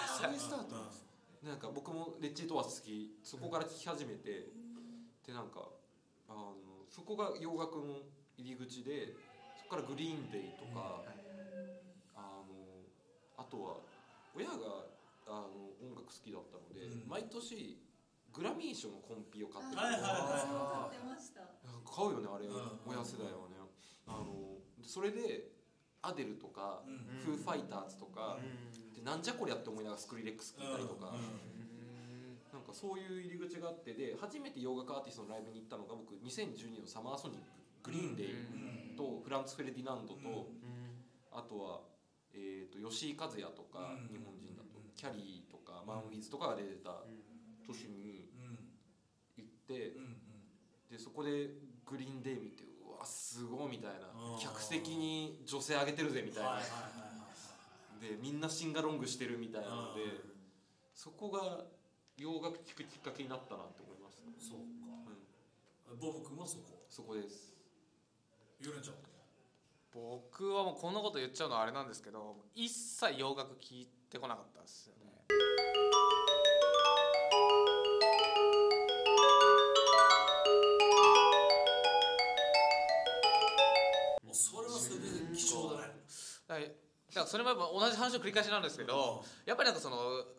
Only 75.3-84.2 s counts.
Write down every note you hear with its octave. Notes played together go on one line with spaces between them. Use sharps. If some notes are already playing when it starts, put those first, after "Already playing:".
Already playing: G#4 G#6 B6
B4
F#5
G#4
A4 B5 D6
A4
D5
D5
B4 C#6
B4 D6
A5 C#6
D5
F#5
G#4 G#5 B5
G#4
B4
G#4
E5 A5
G#5
A4
G#5
G#4
G#4
F#5
B4
G#4 A5
B5 D6
C#5
B5 D6
G#4 D6 F#6
C#5
A4 C#6 E6
B5 D6
E5
D6 F#6
F#5 C#6 E6
D5
G#4
G#4
G#4 G#5
G#5 B5
G#4 D6
A5 C#6
B4 G#5 B5
D5
F#5
B4
B4 G#5
B4
F#5
D5
F#5 A5
F#5
E5
B4
A4 G#5
G#5
A4
G#5
C#5 A5
F#5
D5